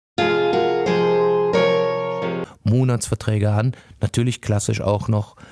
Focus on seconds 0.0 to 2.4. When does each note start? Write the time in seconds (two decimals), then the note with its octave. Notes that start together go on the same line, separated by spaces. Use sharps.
0.18 C3 F3 G#3 F4 G#4
0.53 F#4 A#4
0.86 C3 F3 G#3 G#4 C5
1.53 C3 F3 G#3 A#4 C#5
2.22 C3 F3 G#3